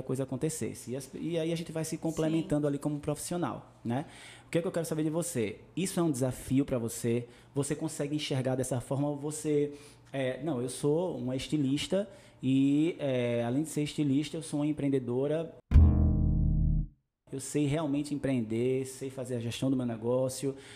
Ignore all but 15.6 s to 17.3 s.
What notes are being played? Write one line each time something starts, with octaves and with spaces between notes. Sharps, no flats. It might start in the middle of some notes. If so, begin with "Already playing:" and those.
E1 D#2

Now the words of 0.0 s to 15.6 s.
a coisa acontecesse. E, as- e aí a gente vai se complementando ali como profissional, né? O que, é que eu quero saber de você? Isso é um desafio para você? Você consegue enxergar dessa forma? Ou você é, não, eu sou uma estilista e, é, além de ser estilista, eu sou uma empreendedora.